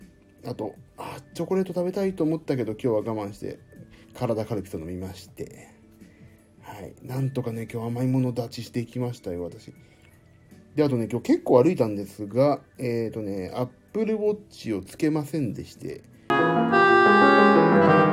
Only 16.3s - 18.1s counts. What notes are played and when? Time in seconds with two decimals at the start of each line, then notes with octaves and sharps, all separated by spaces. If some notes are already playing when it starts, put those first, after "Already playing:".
Already playing: A#2 C#3 G#4
16.39 E3
16.56 A#3
16.72 A#2 G4
16.89 A#2
17.06 G#3
17.21 C#4
17.38 G#3
17.55 E3
17.72 G2
17.80 E4
17.87 D#3 G4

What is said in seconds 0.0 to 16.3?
あと、あ、チョコレート食べたいと思ったけど、今日は我慢して、体カルピス飲みまして、はい、なんとかね、今日甘いもの立ちしていきましたよ、私。で、あとね、今日結構歩いたんですが、えっ、ー、とね、Apple Watch をつけませんでして、